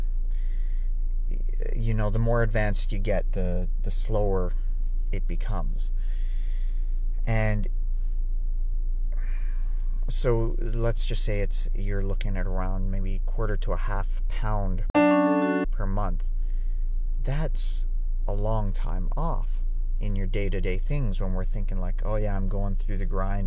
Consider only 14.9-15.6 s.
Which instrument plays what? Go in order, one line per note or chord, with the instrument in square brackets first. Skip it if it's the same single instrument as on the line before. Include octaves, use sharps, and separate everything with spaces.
[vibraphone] F#3 [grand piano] D4
[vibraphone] C#4
A4
F#4